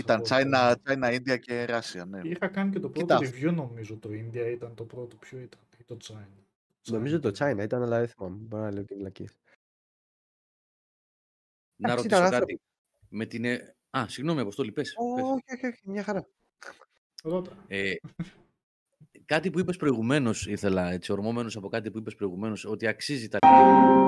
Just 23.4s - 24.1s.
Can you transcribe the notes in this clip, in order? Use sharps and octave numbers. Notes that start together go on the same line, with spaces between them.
C4 G5 A#5
G3
C4
G3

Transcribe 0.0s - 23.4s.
Ήταν εγώ. China, China, India και Ράσια, ναι. Είχα κάνει και το πρώτο Κοίτα. review νομίζω το India ήταν το πρώτο. Ποιο ήταν, ή το China. Νομίζω το China ήταν, αλλά δεν θυμάμαι. Μπορώ να λέω και βλακίες. Να Εντάξει, ρωτήσω ήταν κάτι. Με την... ε, Α, συγγνώμη, Αποστόλη, πες. πες. Όχι, όχι, όχι, μια χαρά. Ρώτα. Ε, κάτι που είπες προηγουμένως ήθελα, έτσι, ορμόμενος από κάτι που είπες προηγουμένως, ότι αξίζει τα